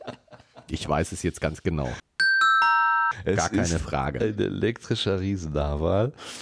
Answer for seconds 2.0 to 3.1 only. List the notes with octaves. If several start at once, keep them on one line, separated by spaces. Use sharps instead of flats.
G6
E6
A#5